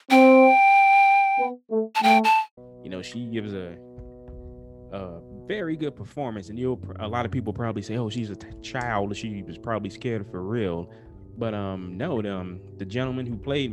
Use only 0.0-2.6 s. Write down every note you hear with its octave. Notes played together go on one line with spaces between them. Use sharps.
C4 G5
B3
A3
A5
A3 G5
A5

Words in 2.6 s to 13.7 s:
you know, she gives a a very good performance, and you'll a lot of people probably say, "Oh, she's a t- child. She was probably scared for real." But um, no, the, um, the gentleman who played